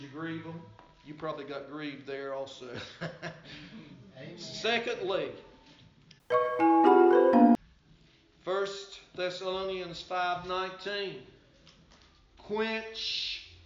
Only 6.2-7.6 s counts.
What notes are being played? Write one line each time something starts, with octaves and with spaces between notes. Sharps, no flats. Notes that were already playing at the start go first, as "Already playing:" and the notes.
B4 D#5 C#6
E4 G#5
C4 F4 G4 G#4 F#5 B5
A4 B4 C5
A#3 B3 D4 F5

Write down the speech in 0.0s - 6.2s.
you grieve them? You probably got grieved there also. Secondly,